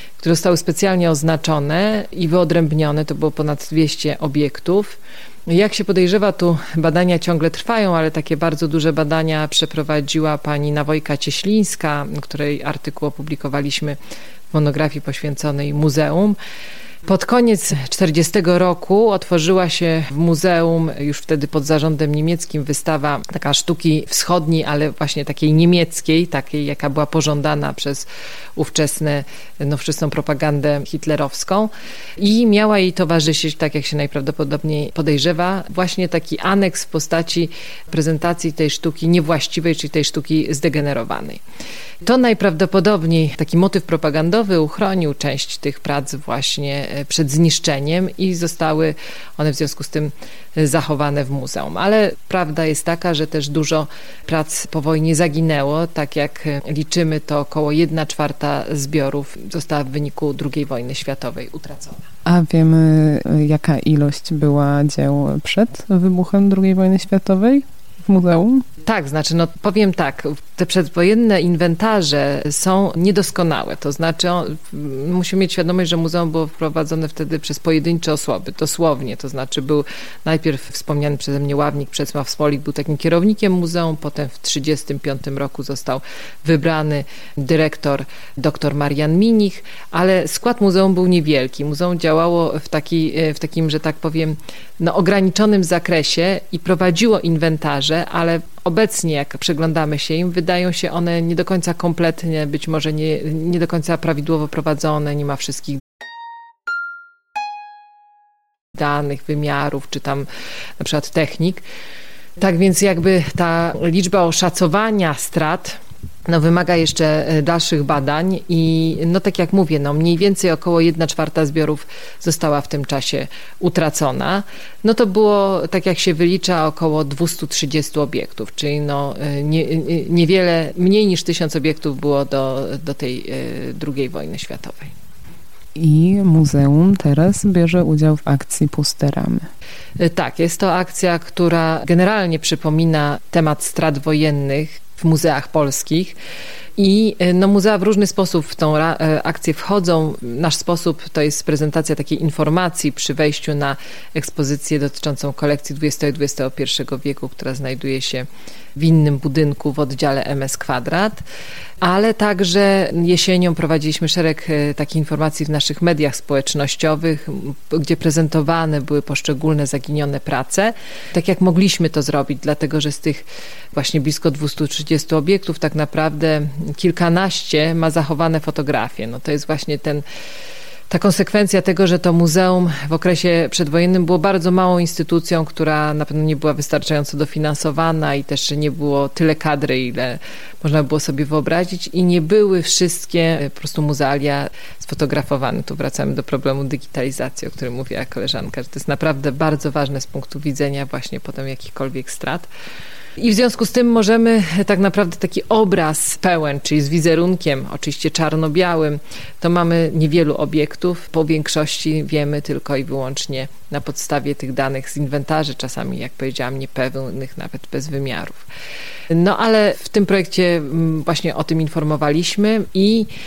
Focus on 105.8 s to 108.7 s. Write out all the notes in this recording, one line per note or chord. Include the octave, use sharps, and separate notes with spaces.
A#5
F6
G#5